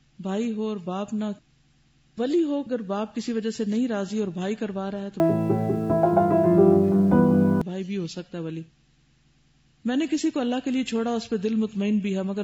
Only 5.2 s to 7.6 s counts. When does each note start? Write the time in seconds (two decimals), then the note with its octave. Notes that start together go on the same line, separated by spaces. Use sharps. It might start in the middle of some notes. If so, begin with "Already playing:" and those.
Already playing: E3 E4 E5
5.29 A2
5.50 A2
5.69 A2
5.90 E3 E4 E5
6.03 F4 F5
6.10 G2
6.17 F4 F5
6.30 E3 E4 E5
6.44 F3 F4
6.50 G2
6.57 G3 G4
6.71 G2
6.91 G2
7.11 E3 B3 B4
7.31 G2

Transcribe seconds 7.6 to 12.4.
بھائی بھی ہو سکتا ہے ولی۔ میں نے کسی کو اللہ کے لیے چھوڑا، اس پہ دل مطمئن بھی ہے، مگر